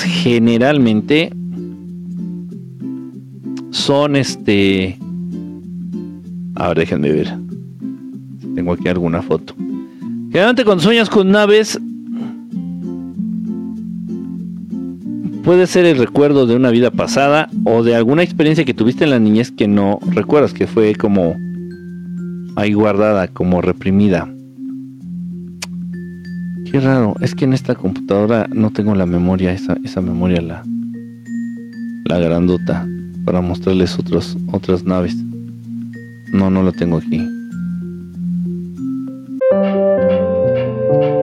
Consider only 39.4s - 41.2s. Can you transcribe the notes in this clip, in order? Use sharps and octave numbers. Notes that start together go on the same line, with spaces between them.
C5
G3 D5
G4
F#2 C5
A3
B2
A3
D3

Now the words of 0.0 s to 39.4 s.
generalmente son este... A ver, déjenme ver. Tengo aquí alguna foto. Generalmente cuando sueñas con naves, puede ser el recuerdo de una vida pasada o de alguna experiencia que tuviste en la niñez que no recuerdas, que fue como ahí guardada, como reprimida. Qué raro, es que en esta computadora no tengo la memoria, esa, esa memoria, la, la grandota, para mostrarles otros, otras naves. No, no la tengo aquí.